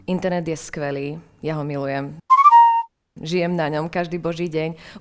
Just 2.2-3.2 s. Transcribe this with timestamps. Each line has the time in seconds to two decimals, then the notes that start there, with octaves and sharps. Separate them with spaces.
2.30 C6
2.37 C#6
2.43 D6
2.50 A#5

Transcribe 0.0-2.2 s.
internet je skvelý. Ja ho milujem.